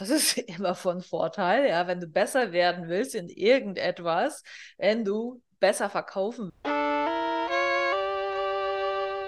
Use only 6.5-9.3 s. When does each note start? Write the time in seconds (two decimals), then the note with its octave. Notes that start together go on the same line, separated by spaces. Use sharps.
6.65 D4 A4
7.06 E4 A#4
7.49 F4 C#5
7.92 G4 D5
8.34 D5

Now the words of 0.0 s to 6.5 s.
das ist immer von Vorteil, ja, wenn du besser werden willst in irgendetwas, wenn du besser verkaufen